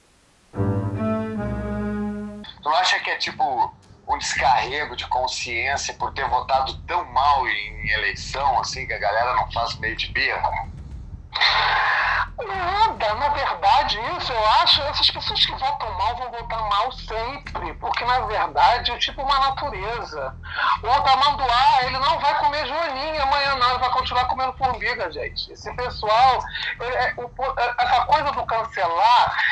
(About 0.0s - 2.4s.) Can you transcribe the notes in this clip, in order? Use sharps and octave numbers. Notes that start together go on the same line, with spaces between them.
A1 G2
A3
C2 A#2 G#3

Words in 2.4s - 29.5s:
Tu não acha que é tipo um descarrego de consciência por ter votado tão mal em eleição, assim, que a galera não faz meio de birra? Nada, na verdade, isso eu acho, essas pessoas que votam mal vão votar mal sempre, porque na verdade é tipo uma natureza. O Otamanduá, ele não vai comer joaninha amanhã, não, ele vai continuar comendo formiga, gente. Esse pessoal, é, o, é, essa coisa do cancelar,